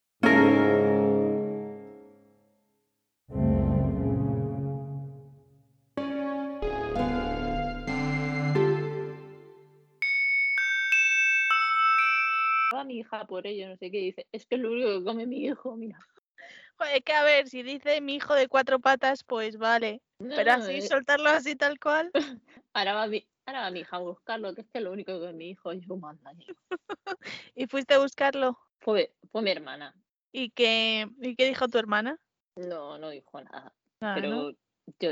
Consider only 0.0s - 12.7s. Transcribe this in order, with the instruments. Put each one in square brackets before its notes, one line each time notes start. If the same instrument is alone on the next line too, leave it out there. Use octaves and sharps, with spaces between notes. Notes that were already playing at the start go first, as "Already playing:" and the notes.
[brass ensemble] G#2 C#3 [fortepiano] A#3 E4 A4 [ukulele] C#4 A#4
[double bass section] F#1 C#2 F#2 G3 A3 C4
A#2 C#3
[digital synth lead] C#4 [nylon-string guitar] D5
[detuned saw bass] D1 [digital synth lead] G#4
[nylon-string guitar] D3 B3 [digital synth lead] F5
[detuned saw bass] D3 [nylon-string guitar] C4 [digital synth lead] C7
[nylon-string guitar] F4 G4 [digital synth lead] A4
[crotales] C#7
G6
E7
E6
D7